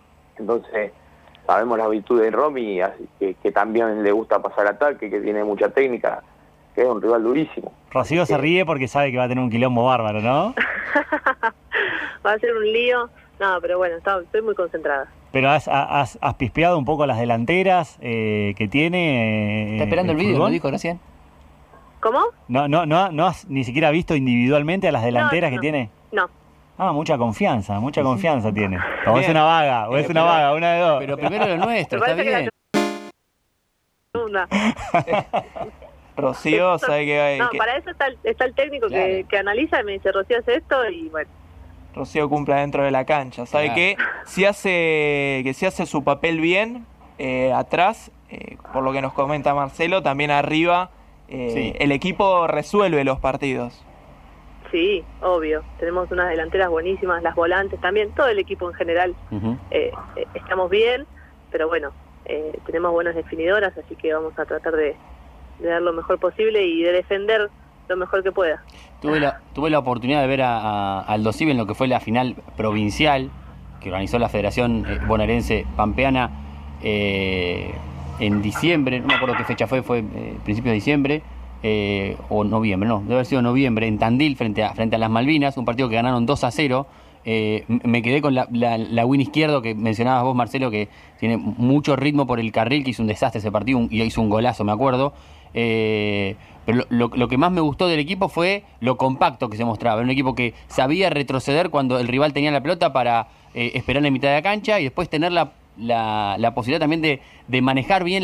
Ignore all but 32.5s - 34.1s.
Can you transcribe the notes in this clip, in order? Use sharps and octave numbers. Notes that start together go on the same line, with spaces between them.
G#3 D4 F4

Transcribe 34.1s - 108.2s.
segunda. Rocío sabe que, No, que- para eso está el, está el técnico que, Claro. que analiza y me dice, Rocío hace esto y bueno. Rocío cumpla dentro de la cancha. Sabe Claro. que si hace que si hace su papel bien eh, atrás, eh, por lo que nos comenta Marcelo, también arriba eh, Sí. el equipo resuelve los partidos. Sí, obvio. Tenemos unas delanteras buenísimas, las volantes también, todo el equipo en general. Estamos bien, pero bueno, eh, tenemos buenas definidoras, así que vamos a tratar de, de dar lo mejor posible y de defender lo mejor que pueda. Tuve la, tuve la oportunidad de ver a, a Aldo en lo que fue la final provincial que organizó la Federación eh, Bonaerense Pampeana eh, en diciembre, no me acuerdo qué fecha fue, fue eh, principios de diciembre eh, o noviembre, no, debe haber sido noviembre en Tandil frente a, frente a las Malvinas, un partido que ganaron 2 a 0. Eh, me quedé con la, la, la win izquierdo que mencionabas vos, Marcelo, que tiene mucho ritmo por el carril, que hizo un desastre ese partido y hizo un golazo, me acuerdo. Eh, pero lo, que más me gustó del equipo fue lo compacto que se mostraba. Un equipo que sabía retroceder cuando el rival tenía la pelota para eh, esperar en mitad de la cancha y después tener la, la- posibilidad también de, de manejar bien